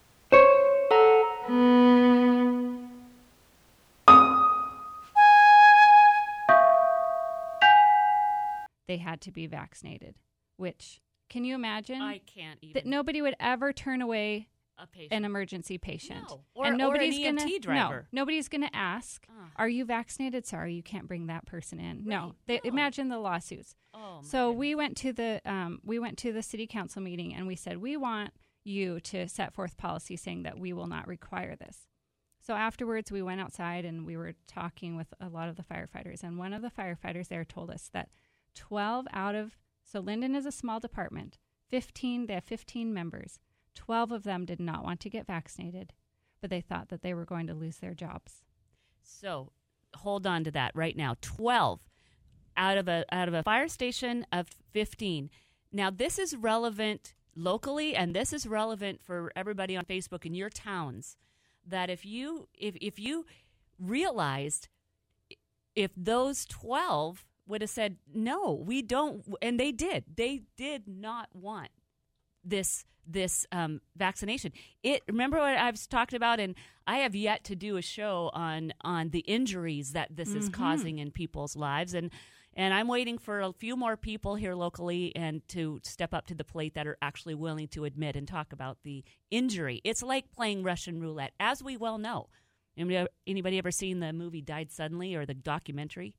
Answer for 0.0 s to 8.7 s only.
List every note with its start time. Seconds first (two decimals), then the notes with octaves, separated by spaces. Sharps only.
0.32 C5 C#5
0.91 A4 F#5 A#5
1.45 B3
4.08 D#6
5.16 G#5
6.49 E5 F5 C#6 D#6 G6
7.61 F#5 G#5 G6 B6 F7